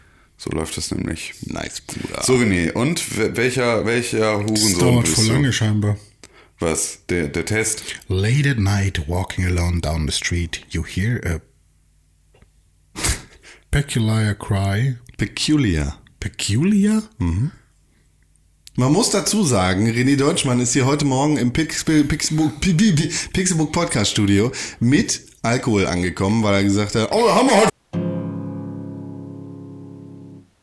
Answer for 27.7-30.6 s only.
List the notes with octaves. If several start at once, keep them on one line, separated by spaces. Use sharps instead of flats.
G#2 C#3 E3 F3